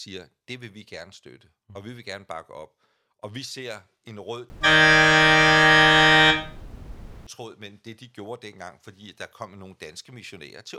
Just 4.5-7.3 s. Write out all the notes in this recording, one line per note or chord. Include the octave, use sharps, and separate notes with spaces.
D#3 D5 G5 G#6 A#6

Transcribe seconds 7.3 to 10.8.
tråd mellem det, de gjorde dengang, fordi der kom nogle danske missionærer til